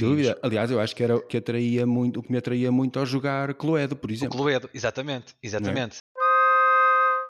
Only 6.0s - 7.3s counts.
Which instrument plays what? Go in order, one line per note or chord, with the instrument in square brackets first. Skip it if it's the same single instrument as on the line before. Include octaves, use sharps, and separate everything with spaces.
[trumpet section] C5 D#6